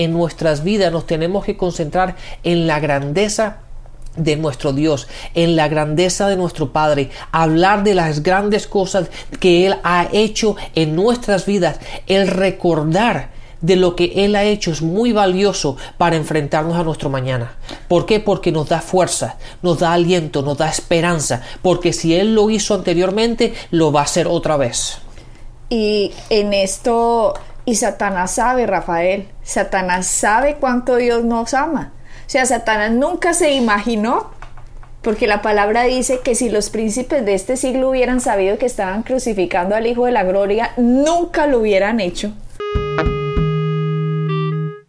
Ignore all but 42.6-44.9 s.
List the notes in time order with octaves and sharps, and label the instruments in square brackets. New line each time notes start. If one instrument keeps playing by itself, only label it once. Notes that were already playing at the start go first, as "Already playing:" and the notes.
Already playing: [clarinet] G#4
[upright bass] D3
D#3
D3
D#3
[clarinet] G4
G#4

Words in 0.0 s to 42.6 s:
En nuestras vidas nos tenemos que concentrar en la grandeza de nuestro Dios, en la grandeza de nuestro Padre, hablar de las grandes cosas que Él ha hecho en nuestras vidas, el recordar de lo que Él ha hecho es muy valioso para enfrentarnos a nuestro mañana. ¿Por qué? Porque nos da fuerza, nos da aliento, nos da esperanza, porque si Él lo hizo anteriormente, lo va a hacer otra vez. Y en esto, y Satanás sabe, Rafael, Satanás sabe cuánto Dios nos ama. O sea, Satanás nunca se imaginó, porque la palabra dice que si los príncipes de este siglo hubieran sabido que estaban crucificando al Hijo de la Gloria, nunca lo hubieran hecho